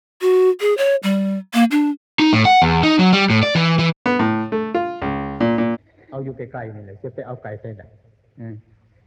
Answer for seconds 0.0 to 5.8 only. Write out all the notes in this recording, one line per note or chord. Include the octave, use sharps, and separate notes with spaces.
F#4
G#4
C#5
G3
A#3
D4
D#4
A2
F#5
E2
D#4
F#3
G3
A2
D5
E3
E3
B3
A2
A3
F4
C#2
A#2
A#2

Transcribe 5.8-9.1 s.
เอาอยู่ไกลๆนี่แหละจะไปเอาไก่ใส่ไหน